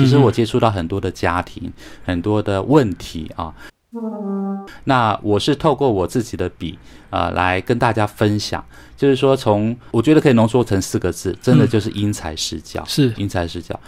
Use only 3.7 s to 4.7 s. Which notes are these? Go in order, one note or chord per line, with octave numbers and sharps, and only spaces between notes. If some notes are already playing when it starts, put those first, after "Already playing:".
A#3
A3
G#3
G3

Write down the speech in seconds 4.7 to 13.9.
那我是透过我自己的笔啊、来跟大家分享。就是说从，我觉得可以浓缩成四个字，真的就是因材施教。是，因材施教。